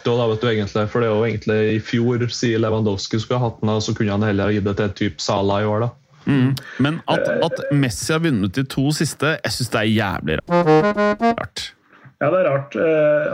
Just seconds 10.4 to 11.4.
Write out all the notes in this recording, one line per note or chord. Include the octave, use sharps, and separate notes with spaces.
F3
D#3
G#3
G#3
A#3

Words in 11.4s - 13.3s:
rart. Ja, det er rart. Eh,